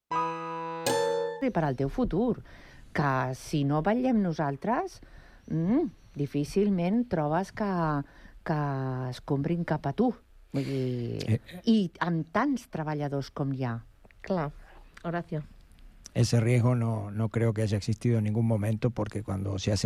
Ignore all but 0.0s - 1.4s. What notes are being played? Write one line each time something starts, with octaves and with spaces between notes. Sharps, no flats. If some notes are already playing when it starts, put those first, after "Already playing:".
E3 B5 D#6
A#4 B4 C#5 G#5 A5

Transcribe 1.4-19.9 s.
i per al teu futur. Que si no vetllem nosaltres, mm, difícilment trobes que, que es comprin cap a tu. Vull dir, I amb tants treballadors com hi ha. Clar. Horacio. Ese riesgo no, no creo que haya existido en ningún momento porque cuando se hace